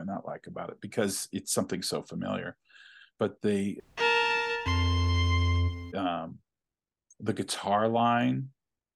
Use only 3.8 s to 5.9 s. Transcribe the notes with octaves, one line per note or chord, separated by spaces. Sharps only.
A#4 A5
F2 C6